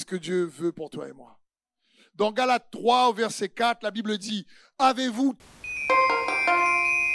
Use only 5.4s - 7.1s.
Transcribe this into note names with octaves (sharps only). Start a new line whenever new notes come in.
D#7
D7
C5 C7
A#4
G4 D7
F4
D#7
D7
D#7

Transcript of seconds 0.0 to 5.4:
que Dieu veut pour toi et moi. Dans Galates 3, au verset 4, la Bible dit, Avez-vous